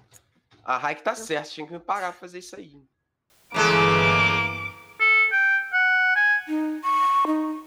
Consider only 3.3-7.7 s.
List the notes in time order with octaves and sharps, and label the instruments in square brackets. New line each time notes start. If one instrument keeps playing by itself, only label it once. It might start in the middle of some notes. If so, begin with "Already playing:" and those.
[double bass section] G1 E3 [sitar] C#3 G#3 A4 [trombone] A#3 [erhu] D6
[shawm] A4
G5
F#5
G#5
[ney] D#4
C#6
D#4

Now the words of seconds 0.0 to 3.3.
A Raik tá certa, tinha que me pagar pra fazer isso aí.